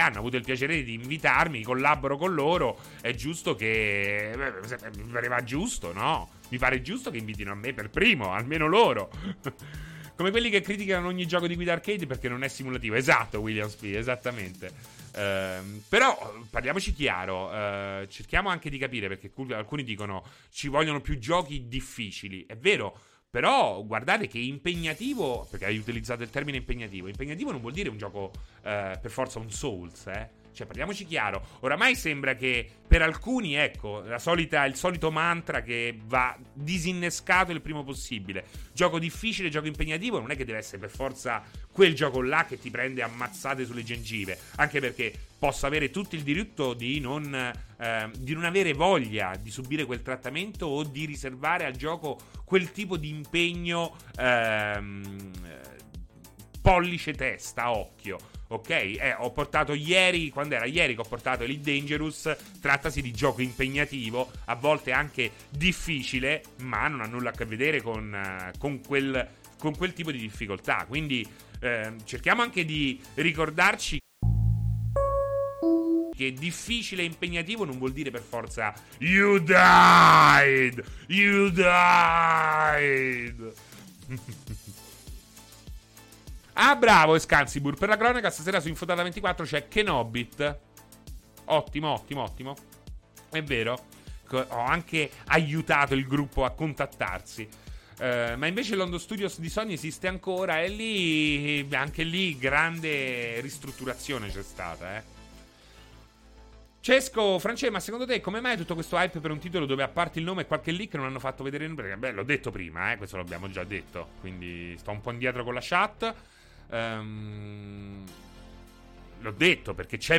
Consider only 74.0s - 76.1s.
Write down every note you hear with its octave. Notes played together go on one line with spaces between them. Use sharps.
A1
C#5
E4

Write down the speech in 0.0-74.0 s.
hanno avuto il piacere di invitarmi, collaboro con loro. È giusto che. Mi pareva giusto, no? Mi pare giusto che invitino a me per primo, almeno loro. Come quelli che criticano ogni gioco di guida arcade perché non è simulativo. Esatto, William Speed, esattamente. Uh, però parliamoci chiaro, uh, cerchiamo anche di capire perché alcuni dicono ci vogliono più giochi difficili. È vero, però guardate che impegnativo, perché hai utilizzato il termine impegnativo, impegnativo non vuol dire un gioco eh, per forza un Souls, eh. Cioè, parliamoci chiaro, oramai sembra che per alcuni, ecco, solita, il solito mantra che va disinnescato il primo possibile. Gioco difficile, gioco impegnativo, non è che deve essere per forza quel gioco là che ti prende ammazzate sulle gengive. Anche perché posso avere tutto il diritto di non, eh, di non avere voglia di subire quel trattamento o di riservare al gioco quel tipo di impegno ehm, pollice testa, occhio. Ok, eh, ho portato ieri, quando era ieri che ho portato Elite Dangerous, trattasi di gioco impegnativo, a volte anche difficile, ma non ha nulla a che vedere con, uh, con, quel, con quel tipo di difficoltà. Quindi eh, cerchiamo anche di ricordarci